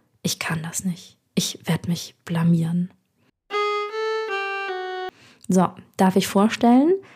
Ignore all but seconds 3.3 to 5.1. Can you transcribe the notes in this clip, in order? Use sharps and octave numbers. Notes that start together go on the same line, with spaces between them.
G#4
A4
G4
F#4